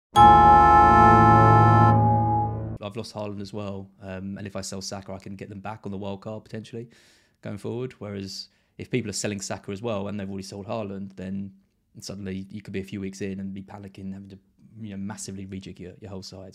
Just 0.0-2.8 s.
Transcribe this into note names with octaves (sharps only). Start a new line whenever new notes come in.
A1 D#2 A2 F4 A4 G#5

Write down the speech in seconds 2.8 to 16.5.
I've lost Haaland as well, um, and if I sell Saka, I can get them back on the wild card potentially going forward. Whereas if people are selling Saka as well and they've already sold Haaland, then suddenly you could be a few weeks in and be panicking, having to you know massively rejig your, your whole side.